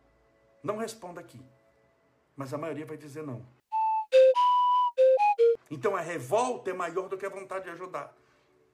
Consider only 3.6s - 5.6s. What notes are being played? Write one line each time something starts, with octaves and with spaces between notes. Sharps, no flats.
A5
C5
B5
C5
G#5
A#4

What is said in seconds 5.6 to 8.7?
Então a revolta é maior do que a vontade de ajudar.